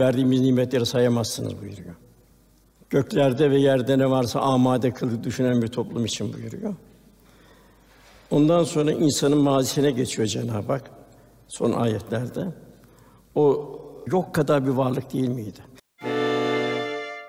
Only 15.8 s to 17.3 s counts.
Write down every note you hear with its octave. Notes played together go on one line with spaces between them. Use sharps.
B2 D4 A4 D5 F5